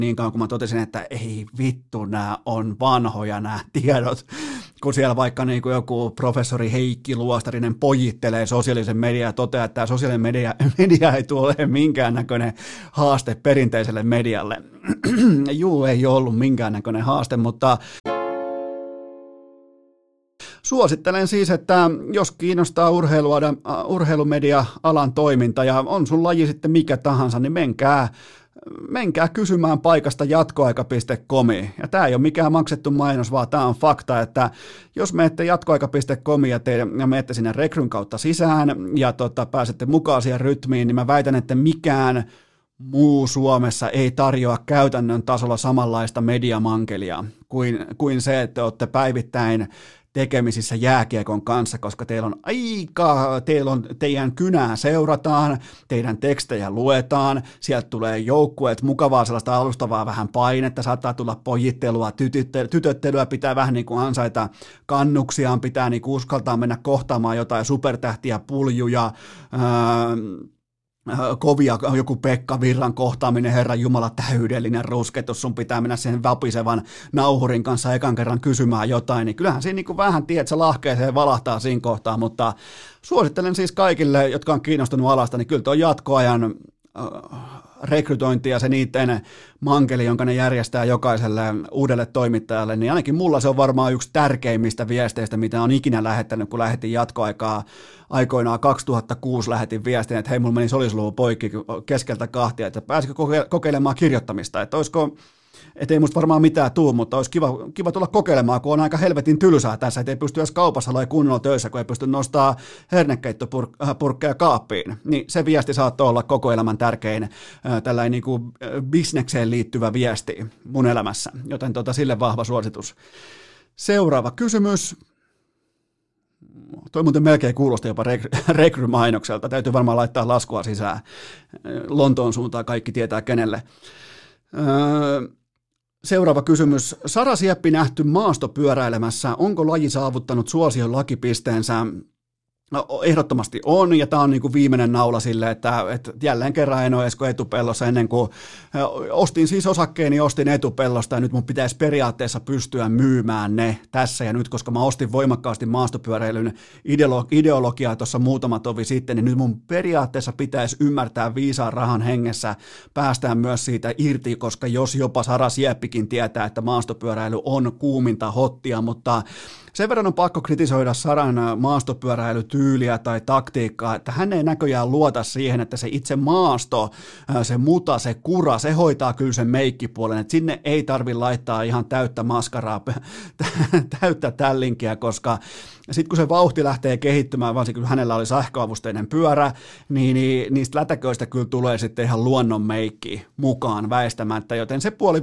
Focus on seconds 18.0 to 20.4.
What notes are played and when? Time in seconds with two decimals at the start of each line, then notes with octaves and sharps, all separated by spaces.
18.06 C#4 F4 A4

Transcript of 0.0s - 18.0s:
niin kauan, kun mä totesin, että ei vittu, nämä on vanhoja nämä tiedot kun siellä vaikka niin kuin joku professori Heikki Luostarinen pojittelee sosiaalisen median ja toteaa, että tämä sosiaalinen media, media ei tule olemaan minkäännäköinen haaste perinteiselle medialle. Juu, ei ole ollut minkäännäköinen haaste, mutta